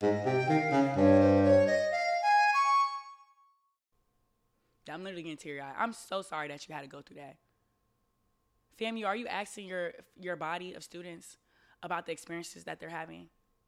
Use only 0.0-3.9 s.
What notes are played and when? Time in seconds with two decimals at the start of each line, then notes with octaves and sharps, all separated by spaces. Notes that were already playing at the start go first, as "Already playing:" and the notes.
0.02 G#2 D#5
0.25 C3 G5
0.49 D#3 F5
0.72 C#3
0.96 G2 C#5
1.21 C5
1.43 C#5
1.67 D#5
1.92 F5
2.22 G#5
2.54 C#6